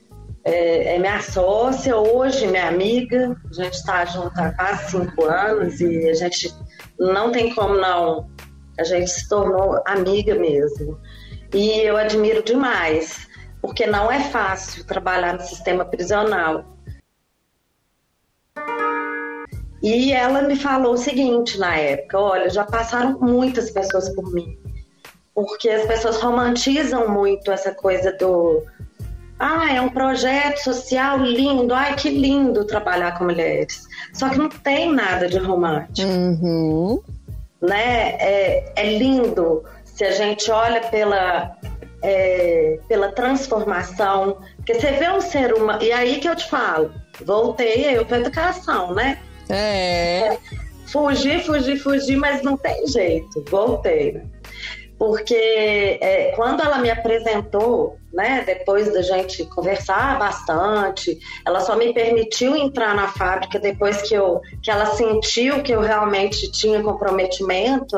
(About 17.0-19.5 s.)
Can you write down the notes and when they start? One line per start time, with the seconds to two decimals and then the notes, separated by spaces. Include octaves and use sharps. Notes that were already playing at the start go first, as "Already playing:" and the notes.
18.56 D4
18.68 A#4
18.79 G#4